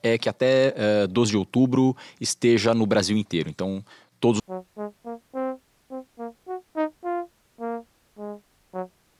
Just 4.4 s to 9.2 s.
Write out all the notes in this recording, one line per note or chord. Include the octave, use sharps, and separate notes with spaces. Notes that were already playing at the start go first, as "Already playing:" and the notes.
F#3
G#3
A#3
C4
C4
A#3
F#4
D#4
F4
A#3
G#3
F#3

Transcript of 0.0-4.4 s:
é que até é, 12 de outubro esteja no Brasil inteiro. Então, todos